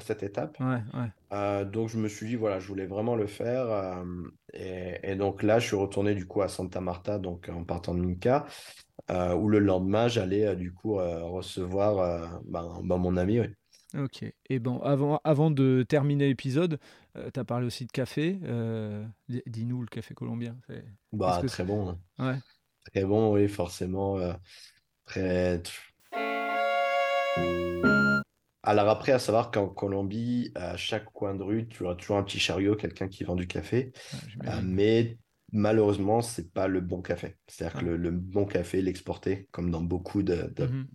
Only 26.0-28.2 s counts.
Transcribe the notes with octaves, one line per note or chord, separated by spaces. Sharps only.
A3 C#4 F5
C#5
F2
C#2 G#3 F6